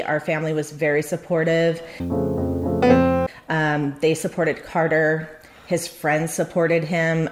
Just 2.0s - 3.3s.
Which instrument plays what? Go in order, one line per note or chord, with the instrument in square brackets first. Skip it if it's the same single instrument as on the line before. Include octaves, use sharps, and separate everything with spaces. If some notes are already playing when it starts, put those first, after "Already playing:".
Already playing: [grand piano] F2
C#3 F3 A3
F2
C#3 F3 A3
[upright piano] B3
[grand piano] F2 [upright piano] C4